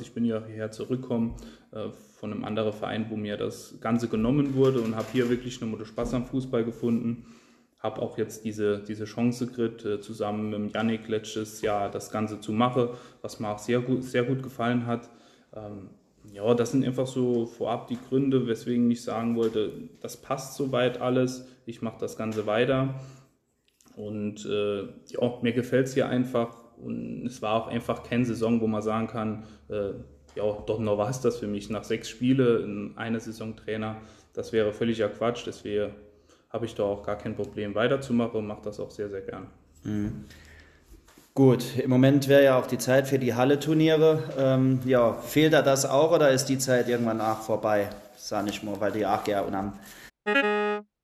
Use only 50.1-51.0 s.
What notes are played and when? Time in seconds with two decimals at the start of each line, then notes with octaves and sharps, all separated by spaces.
50.27 G#3
50.35 C#4
50.43 G#3